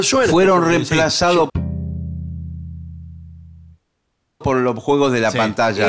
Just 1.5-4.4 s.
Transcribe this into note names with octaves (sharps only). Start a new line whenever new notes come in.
E2 C3 G3